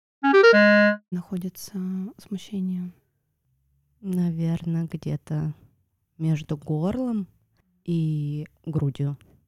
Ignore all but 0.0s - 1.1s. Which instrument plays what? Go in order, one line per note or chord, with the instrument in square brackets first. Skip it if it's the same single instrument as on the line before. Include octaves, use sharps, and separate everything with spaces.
[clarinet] C#4
G4
A#4
G#3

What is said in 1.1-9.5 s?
находится смущение. Наверное, где-то между горлом и грудью.